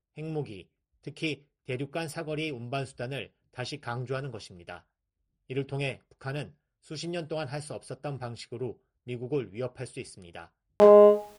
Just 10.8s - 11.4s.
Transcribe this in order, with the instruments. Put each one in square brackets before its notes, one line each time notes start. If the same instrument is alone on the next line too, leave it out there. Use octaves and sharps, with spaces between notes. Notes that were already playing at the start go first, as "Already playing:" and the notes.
Already playing: [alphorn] G#3